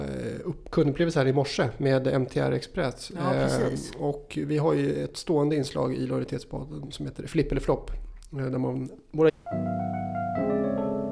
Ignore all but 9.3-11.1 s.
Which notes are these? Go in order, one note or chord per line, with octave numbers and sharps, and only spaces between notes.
F5
G#2 D#3 F#3 B3 E5
F5
F#5
F#5
F5
D#2 C#3 F3 G#3 C4 E5
D5
C#5
A4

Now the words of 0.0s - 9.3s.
eh, upp- kundupplevelse här i morse med MTR Express. Ja, precis. Eh, och vi har ju ett stående inslag i Lojalitetspodden som heter Flipp eller flopp. eh, Där man, våra